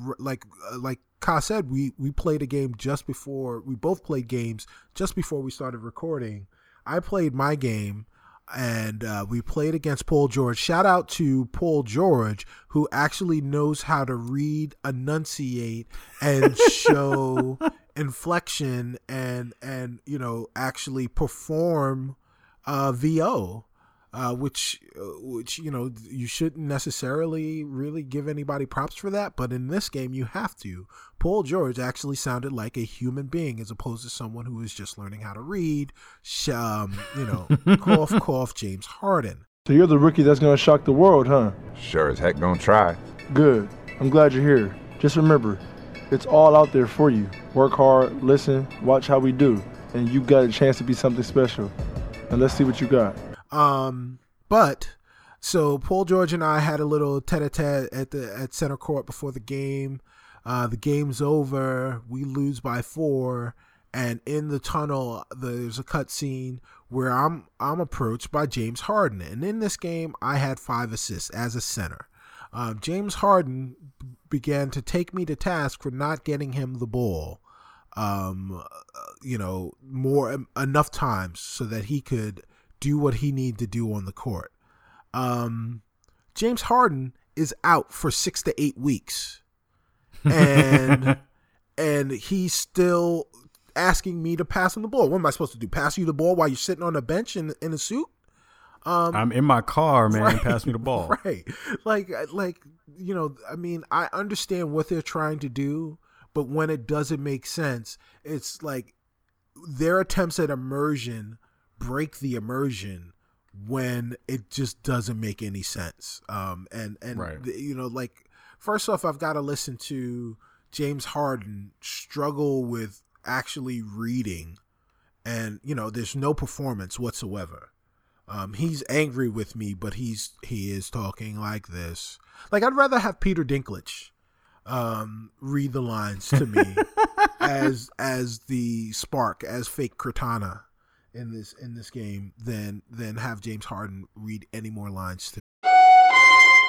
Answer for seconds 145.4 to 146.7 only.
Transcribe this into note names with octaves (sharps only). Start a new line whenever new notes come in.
F#5
C6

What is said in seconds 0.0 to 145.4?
like uh, like Ka said, we we played a game just before we both played games just before we started recording. I played my game and uh, we played against Paul George. Shout out to Paul George, who actually knows how to read, enunciate, and show inflection, and and you know actually perform uh, VO. Uh, which, uh, which you know, you shouldn't necessarily really give anybody props for that, but in this game you have to. Paul George actually sounded like a human being as opposed to someone who is just learning how to read. Sh- Um, you know, cough, cough, James Harden. So you're the rookie that's gonna shock the world, huh? Sure as heck gonna try. Good. I'm glad you're here. Just remember, it's all out there for you. Work hard, listen, watch how we do, and you got a chance to be something special. And let's see what you got. Um, but so Paul George and I had a little tete-a-tete at the at center court before the game. Uh, the game's over. We lose by four, and in the tunnel, there's a cutscene where I'm I'm approached by James Harden, and in this game, I had five assists as a center. Um, James Harden began to take me to task for not getting him the ball um, you know, more enough times so that he could do what he needed to do on the court. Um, James Harden is out for six to eight weeks, and and he's still asking me to pass him the ball. What am I supposed to do? Pass you the ball while you're sitting on a bench in in a suit? Um, I'm in my car, man. Right, pass me the ball. Right, like like you know, I mean, I understand what they're trying to do, but when it doesn't make sense, it's like their attempts at immersion break the immersion when it just doesn't make any sense. Um, and and right. you know, like first off, I've got to listen to James Harden struggle with actually reading, and you know, there's no performance whatsoever. Um, he's angry with me, but he's he is talking like this. Like I'd rather have Peter Dinklage um, read the lines to me as as the spark, as fake Cortana in this in this game than than have James Harden read any more lines to